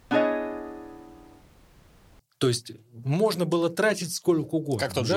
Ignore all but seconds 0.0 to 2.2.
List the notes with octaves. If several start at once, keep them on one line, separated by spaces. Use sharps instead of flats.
B3 D4 E4 G#4 C#5 D#5